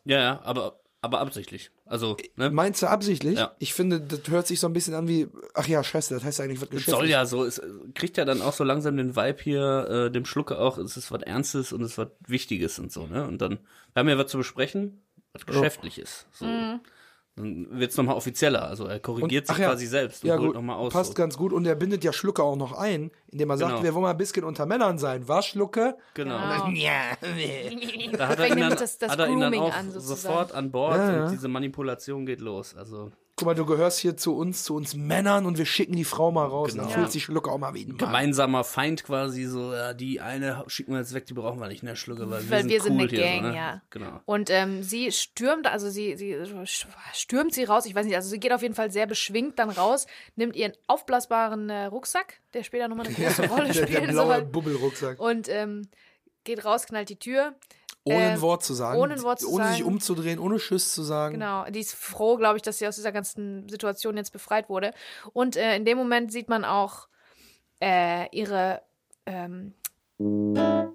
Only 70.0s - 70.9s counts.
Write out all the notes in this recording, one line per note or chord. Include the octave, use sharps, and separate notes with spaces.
G#2
C#4 D4 E4